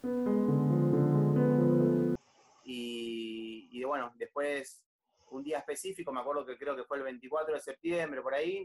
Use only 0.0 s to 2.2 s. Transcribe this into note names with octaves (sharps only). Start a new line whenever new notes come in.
B3
G#3
D3
F3
D3
G#3
B3
F3
A3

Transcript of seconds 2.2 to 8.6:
y, bueno, después un día específico, me acuerdo que creo que fue el 24 de septiembre, por ahí,